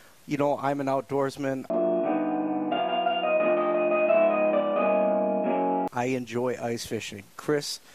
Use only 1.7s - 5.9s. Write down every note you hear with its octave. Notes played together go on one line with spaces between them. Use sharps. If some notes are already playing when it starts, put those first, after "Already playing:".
Already playing: F#3 A#3 D4 F4 E5
D3 G3 B3 D#4
F#3 B3 E4 F5
F5
F5
D#5
F3 A3 D4 F4 D#5
D#5
D#5
D#5
F3 G#3 B3 D#4 E5
D#5
D5
B2 G3 A#3 C#4 E4 D#5
F#3 A#3 C#4 E4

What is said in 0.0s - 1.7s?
you know, I'm an outdoorsman.